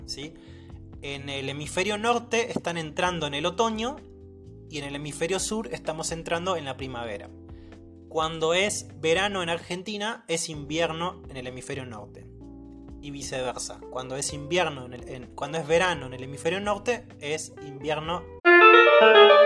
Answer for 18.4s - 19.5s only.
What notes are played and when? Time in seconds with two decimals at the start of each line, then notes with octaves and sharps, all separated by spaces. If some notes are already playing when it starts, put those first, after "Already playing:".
18.45 F4
18.61 A4
18.73 A#4
18.86 D5
19.00 A3
19.14 G#4
19.29 D5